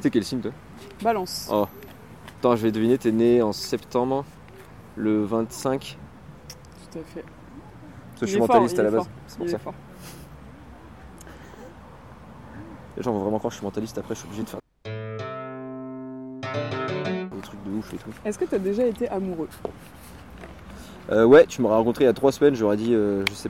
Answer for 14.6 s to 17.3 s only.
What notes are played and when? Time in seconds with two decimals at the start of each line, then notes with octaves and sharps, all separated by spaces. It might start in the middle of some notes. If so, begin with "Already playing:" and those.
14.85 A2
15.19 C3
16.43 C3
16.54 A#2 D3
16.71 C3 D#3
16.88 D3 F#3
17.05 F#3 A3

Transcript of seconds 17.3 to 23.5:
des trucs de ouf et tout Est-ce que t'as déjà été amoureux Euh, ouais, tu m'aurais rencontré il y a trois semaines, j'aurais dit, euh, je sais